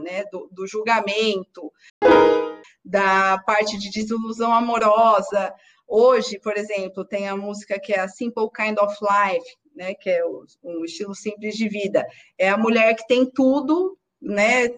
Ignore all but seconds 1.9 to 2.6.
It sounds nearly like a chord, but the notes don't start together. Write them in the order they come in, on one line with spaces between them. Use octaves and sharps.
G#4 B4 D#4 A#4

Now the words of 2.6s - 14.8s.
da parte de desilusão amorosa. Hoje, por exemplo, tem a música que é a Simple Kind of Life, né? Que é o, um estilo simples de vida. É a mulher que tem tudo, né?